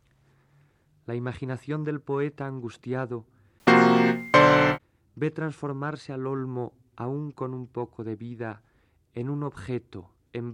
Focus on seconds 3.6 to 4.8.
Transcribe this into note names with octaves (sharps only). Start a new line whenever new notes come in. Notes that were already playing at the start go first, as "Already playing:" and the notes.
C3 F3 A#3 F#4 C5 C7
B1 D3 C5 D5 C6 C#7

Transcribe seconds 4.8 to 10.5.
ve transformarse al olmo, aún con un poco de vida, en un objeto, en